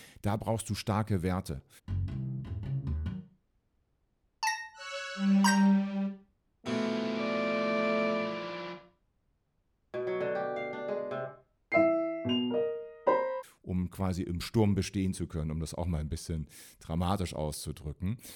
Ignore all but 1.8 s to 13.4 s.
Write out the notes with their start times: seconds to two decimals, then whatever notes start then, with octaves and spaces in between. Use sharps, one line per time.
1.88 F#1 D#2
2.08 C2 D#3
2.44 E2 G#2
2.63 C2 C#3
2.87 D#2
3.06 D#3 F#3
4.43 A5 A#6
4.73 C#5 E6 F#6
5.14 G3
5.44 A#5 G6 A#6
6.66 B2 E3 F3 A3
7.17 D5
9.94 B2
10.07 F#3
10.20 D3
10.35 G4
10.56 F5
10.73 D4
10.88 G#3
11.11 C3
11.72 E3 E5 C7
12.25 B2 F7
12.50 A#4 D#5
13.07 C5 A#5 B5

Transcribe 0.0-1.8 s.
da brauchst du starke Werte,